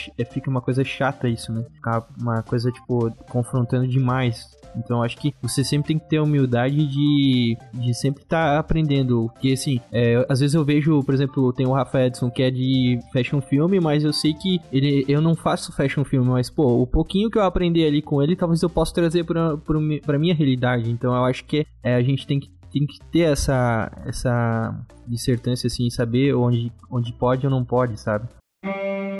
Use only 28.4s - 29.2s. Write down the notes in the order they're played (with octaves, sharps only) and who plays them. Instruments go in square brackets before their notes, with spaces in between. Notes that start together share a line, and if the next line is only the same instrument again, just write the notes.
[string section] G3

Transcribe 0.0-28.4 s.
é- fica uma coisa chata isso, né? Ficar uma coisa, tipo, confrontando demais. Então eu acho que você sempre tem que ter a humildade de, de sempre estar aprendendo. Porque assim, é, às vezes eu vejo, por exemplo, tem o Rafa Edson que é de fashion film, mas eu sei que ele, eu não faço fashion film, mas pô, o pouquinho que eu aprendi ali com ele, talvez eu possa trazer pra minha realidade. Então eu acho que é, a gente tem que, tem que ter essa, essa dissertância assim, saber onde, onde pode ou não pode, sabe?